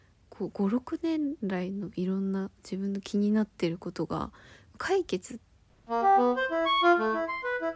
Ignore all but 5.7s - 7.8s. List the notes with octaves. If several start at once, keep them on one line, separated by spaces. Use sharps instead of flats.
A#3
G4
B3
C5
E4
C#6
F4
A3
E4
C6
B4
E4